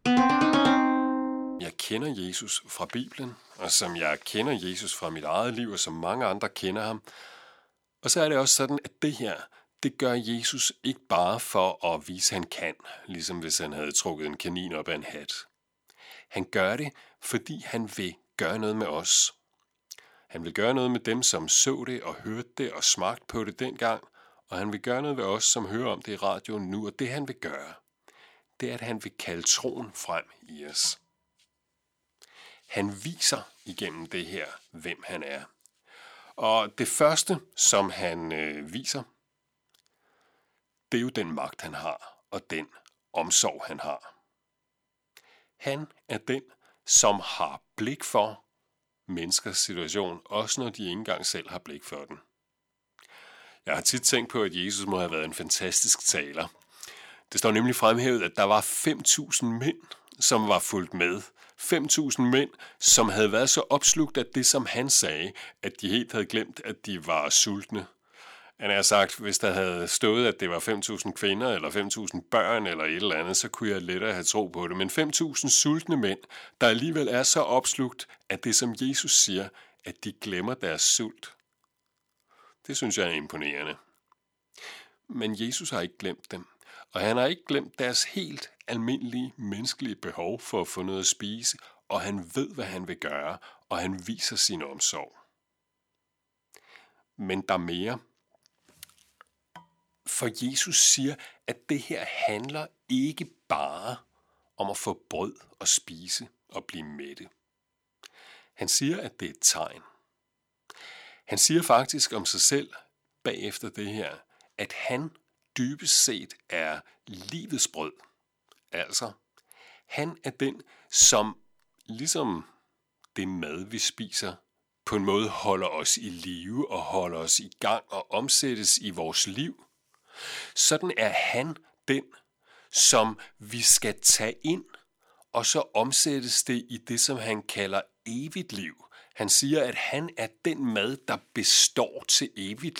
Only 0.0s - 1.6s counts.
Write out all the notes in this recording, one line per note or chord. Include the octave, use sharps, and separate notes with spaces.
B3
C4
D4
D#4
C#4
C4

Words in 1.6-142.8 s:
jeg kender Jesus fra Bibelen, og som jeg kender Jesus fra mit eget liv, og som mange andre kender ham. Og så er det også sådan, at det her, det gør Jesus ikke bare for at vise, at han kan, ligesom hvis han havde trukket en kanin op af en hat. Han gør det, fordi han vil gøre noget med os. Han vil gøre noget med dem, som så det og hørte det og smagte på det dengang, og han vil gøre noget ved os, som hører om det i radioen nu, og det han vil gøre, det er, at han vil kalde troen frem i os. Han viser igennem det her, hvem han er. Og det første, som han øh, viser, det er jo den magt, han har, og den omsorg, han har. Han er den, som har blik for menneskers situation, også når de ikke engang selv har blik for den. Jeg har tit tænkt på, at Jesus må have været en fantastisk taler. Det står nemlig fremhævet, at der var 5.000 mænd, som var fulgt med. 5.000 mænd, som havde været så opslugt af det, som han sagde, at de helt havde glemt, at de var sultne. Han har sagt, hvis der havde stået, at det var 5.000 kvinder eller 5.000 børn eller et eller andet, så kunne jeg lettere have tro på det. Men 5.000 sultne mænd, der alligevel er så opslugt af det, som Jesus siger, at de glemmer deres sult. Det synes jeg er imponerende. Men Jesus har ikke glemt dem, og han har ikke glemt deres helt almindelige menneskelige behov for at få noget at spise, og han ved, hvad han vil gøre, og han viser sin omsorg. Men der er mere. For Jesus siger, at det her handler ikke bare om at få brød og spise og blive mætte. Han siger, at det er et tegn. Han siger faktisk om sig selv bagefter det her, at han dybest set er livets brød. Altså, han er den, som ligesom det mad, vi spiser, på en måde holder os i live og holder os i gang og omsættes i vores liv. Sådan er han den, som vi skal tage ind, og så omsættes det i det, som han kalder evigt liv. Han siger, at han er den mad, der består til evigt